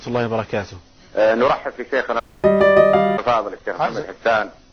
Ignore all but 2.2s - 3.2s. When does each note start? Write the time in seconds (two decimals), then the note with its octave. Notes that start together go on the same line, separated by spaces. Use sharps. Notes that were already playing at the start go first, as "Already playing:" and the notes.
2.44 G3 D#5
2.60 G3 D5
2.77 G3 D#5
2.93 G3 F5